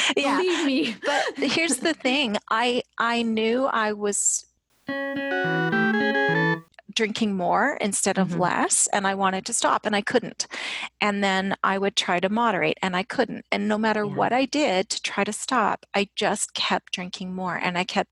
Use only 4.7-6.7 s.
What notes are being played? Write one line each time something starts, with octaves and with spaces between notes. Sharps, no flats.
C#4
C#4
F#4
E3
A3 G4
G#4
C#4
G#4
E3
A4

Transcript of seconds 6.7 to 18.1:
drinking more instead of mm-hmm. less and I wanted to stop and I couldn't. And then I would try to moderate and I couldn't. And no matter yeah. what I did to try to stop, I just kept drinking more and I kept